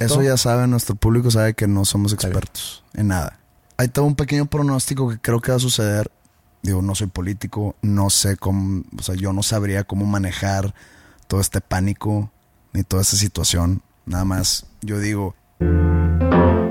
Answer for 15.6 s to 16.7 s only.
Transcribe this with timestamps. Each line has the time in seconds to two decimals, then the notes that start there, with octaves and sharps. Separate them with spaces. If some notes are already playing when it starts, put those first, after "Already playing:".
Already playing: E2 D3 F3
16.21 C4
16.31 F2 G3 B3
16.47 F3 A3